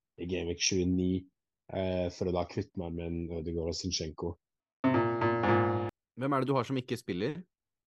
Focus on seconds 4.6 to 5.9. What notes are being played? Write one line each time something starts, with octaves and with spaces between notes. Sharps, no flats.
C3
A#2
A#2
G#2
A#2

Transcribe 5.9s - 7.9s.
Hvem er det du har som ikke spiller?